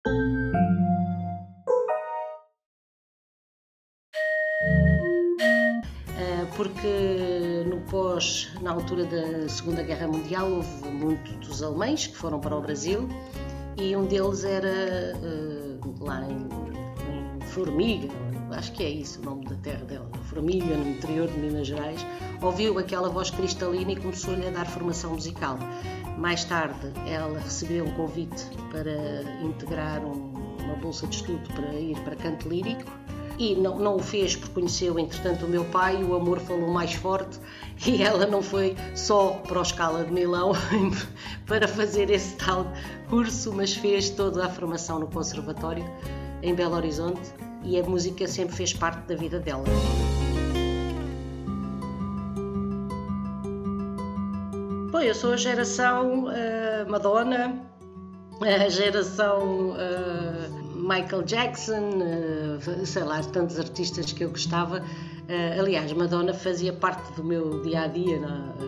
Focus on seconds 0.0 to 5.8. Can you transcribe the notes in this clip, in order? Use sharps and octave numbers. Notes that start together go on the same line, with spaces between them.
A#1 B2 C4 A4 G6
G2 F3 F#3 F5
A4 B4 C5
D#5 F#5 A#5 D#6
D#5
D#2 D3 F3
F4
A#3 D#5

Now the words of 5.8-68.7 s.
eh, porque no pós, na altura da Segunda Guerra Mundial, houve muitos alemães que foram para o Brasil e um deles era eh, lá em, em Formiga, acho que é isso o nome da terra dela, Formiga, no interior de Minas Gerais, ouviu aquela voz cristalina e começou-lhe a dar formação musical. Mais tarde, ela recebeu um convite para integrar um, uma bolsa de estudo para ir para canto lírico e não, não o fez porque conheceu, entretanto, o meu pai, o amor falou mais forte e ela não foi só para a escala de Milão para fazer esse tal curso, mas fez toda a formação no conservatório em Belo Horizonte e a música sempre fez parte da vida dela. Bom, eu sou a geração uh, Madonna, a geração uh, Michael Jackson, uh, sei lá, tantos artistas que eu gostava. aliás, Madonna fazia parte do meu dia a dia,